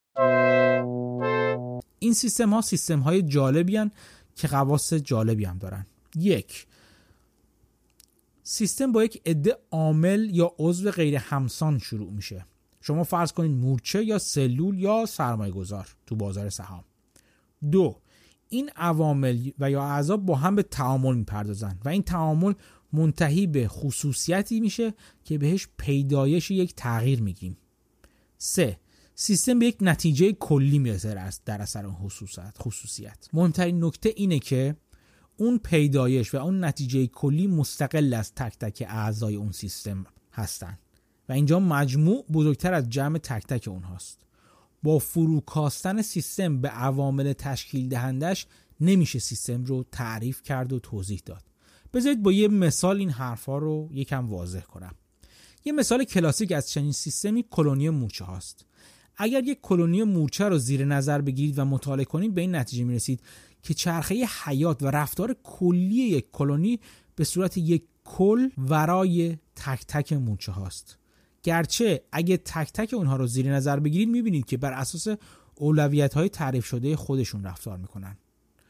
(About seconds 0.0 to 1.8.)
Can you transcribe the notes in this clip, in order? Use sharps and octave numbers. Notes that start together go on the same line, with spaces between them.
B2 C5 E5
A4 C5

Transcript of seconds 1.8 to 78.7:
این سیستم ها سیستم های جالبی که خواص جالبی هم دارن. یک سیستم با یک عده عامل یا عضو غیر همسان شروع میشه. شما فرض کنید مورچه یا سلول یا سرمایه گذار تو بازار سهام. دو این عوامل و یا اعضا با هم به تعامل می‌پردازن و این تعامل منتهی به خصوصیتی میشه که بهش پیدایش یک تغییر میگیم. سه سیستم به یک نتیجه کلی می‌رسه در اثر اون خصوصیت خصوصیت. مهمترین نکته اینه که اون پیدایش و اون نتیجه کلی مستقل از تک تک اعضای اون سیستم هستن. و اینجا مجموع بزرگتر از جمع تک تک اونهاست. با فروکاستن سیستم به عوامل تشکیل دهندش نمیشه سیستم رو تعریف کرد و توضیح داد. بذارید با یه مثال این حرفا رو یکم واضح کنم. یه مثال کلاسیک از چنین سیستمی کلونی مورچه هاست. اگر یک کلونی مورچه رو زیر نظر بگیرید و مطالعه کنید به این نتیجه می‌رسید که چرخه حیات و رفتار کلی یک کلونی به صورت یک کل ورای تک تک مورچه هاست. گرچه اگه تک تک اونها رو زیر نظر بگیرید می‌بینید که بر اساس اولویت های تعریف شده خودشون رفتار می‌کنن.